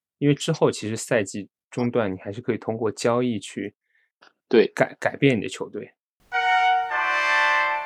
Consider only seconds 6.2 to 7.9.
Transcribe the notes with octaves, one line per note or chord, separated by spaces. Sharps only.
A#4 F#5
E4 F#4 C5 D5 A5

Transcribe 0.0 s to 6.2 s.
因为之后其实赛季中段你还是可以通过交易去对改改变你的球队。